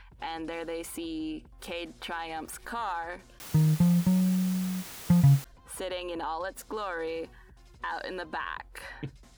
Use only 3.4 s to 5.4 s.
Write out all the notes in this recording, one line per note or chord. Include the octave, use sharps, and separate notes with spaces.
D#3
F3
F#3
F3
C#3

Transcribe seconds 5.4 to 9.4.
sitting in all its glory out in the back.